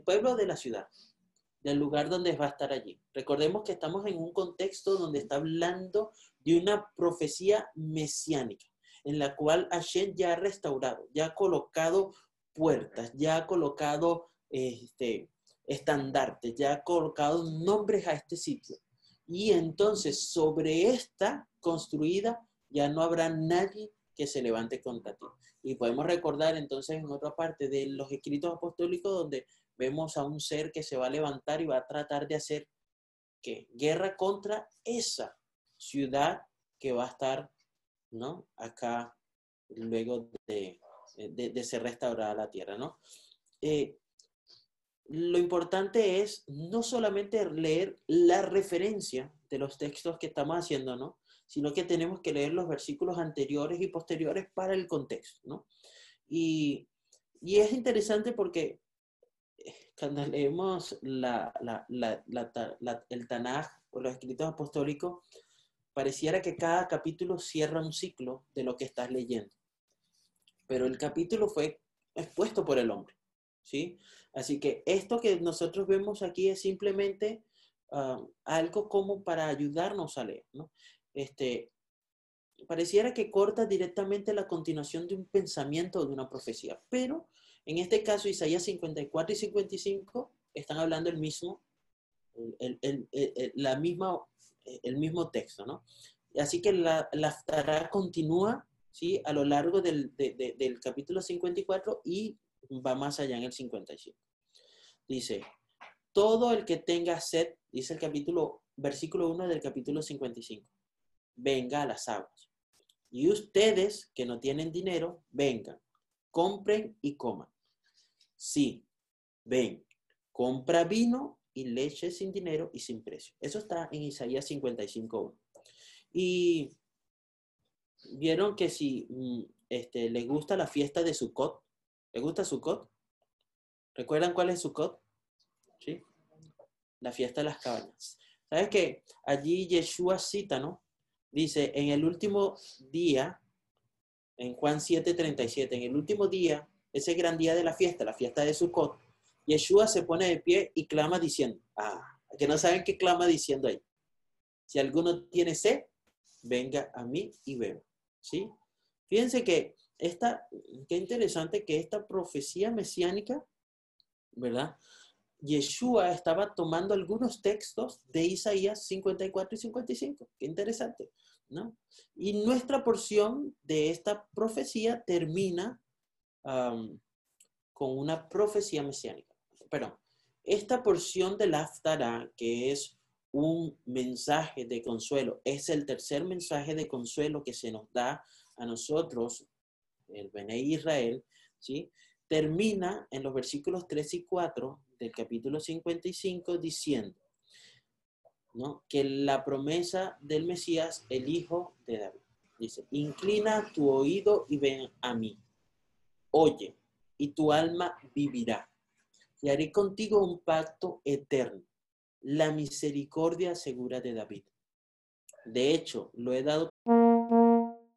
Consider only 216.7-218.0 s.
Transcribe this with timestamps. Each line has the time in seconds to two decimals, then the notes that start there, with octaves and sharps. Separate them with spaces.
216.88 A#3
217.30 A#3